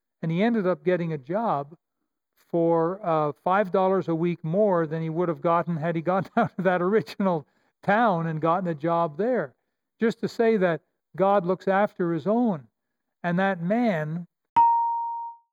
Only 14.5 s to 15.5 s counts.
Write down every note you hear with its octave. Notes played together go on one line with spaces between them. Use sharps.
A#5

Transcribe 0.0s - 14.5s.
And he ended up getting a job for uh, $5 a week more than he would have gotten had he gone down to that original town and gotten a job there. Just to say that God looks after his own. And that man